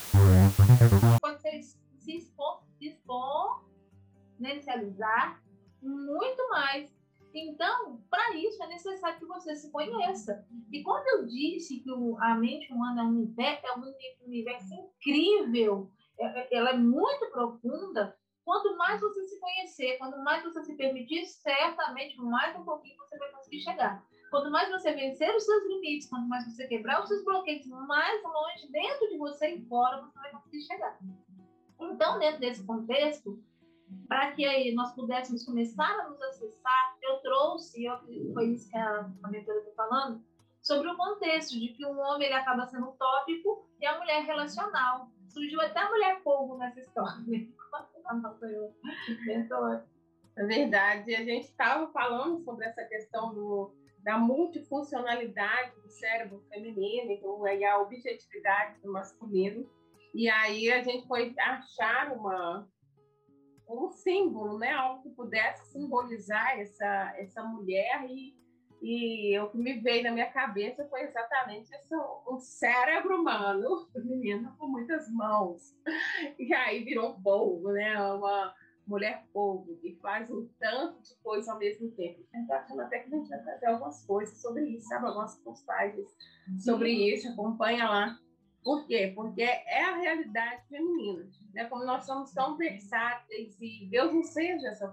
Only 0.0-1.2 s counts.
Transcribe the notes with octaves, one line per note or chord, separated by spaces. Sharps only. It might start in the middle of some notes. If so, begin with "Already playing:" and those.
G2
F#2
G2
G2
B2
A#2
G2
A#2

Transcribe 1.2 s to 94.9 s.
pode ser se expor, se exponencializar muito mais. Então, para isso é necessário que você se conheça. E quando eu disse que a mente humana é um universo, é um universo incrível, é, é, ela é muito profunda, quanto mais você se conhecer, quanto mais você se permitir, certamente mais um pouquinho você vai conseguir chegar. Quanto mais você vencer os seus limites, quanto mais você quebrar os seus bloqueios, mais longe dentro de você e fora você vai conseguir chegar. Então, dentro desse contexto, para que aí nós pudéssemos começar a nos acessar, eu trouxe, eu, foi isso que a, a mentora está falando, sobre o contexto de que um homem ele acaba sendo tópico e a mulher relacional. Surgiu até a mulher povo nessa história. É verdade. A gente estava falando sobre essa questão do, da multifuncionalidade do cérebro feminino então, e a objetividade do masculino. E aí a gente foi achar uma, um símbolo, né? Algo que pudesse simbolizar essa, essa mulher e, e o que me veio na minha cabeça foi exatamente esse, um cérebro humano, feminino com muitas mãos. E aí virou povo, né? Uma, mulher povo, que faz um tanto de coisa ao mesmo tempo. Gente achando até que a gente vai fazer algumas coisas sobre isso, sabe? Algumas postagens sobre isso, acompanha lá. Por quê? Porque é a realidade feminina. Né? Como nós somos tão versáteis e Deus nos fez dessa